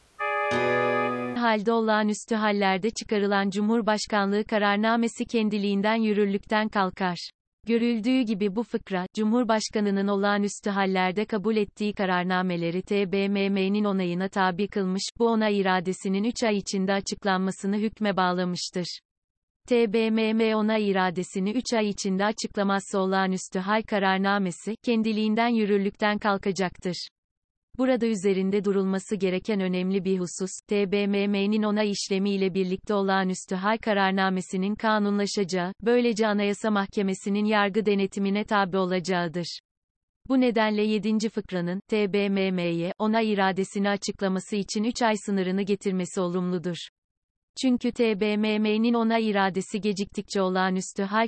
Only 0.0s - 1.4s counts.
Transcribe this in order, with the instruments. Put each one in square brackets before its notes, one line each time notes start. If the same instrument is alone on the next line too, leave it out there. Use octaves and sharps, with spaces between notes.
[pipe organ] G#4 D5
[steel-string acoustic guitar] B2 B3 F4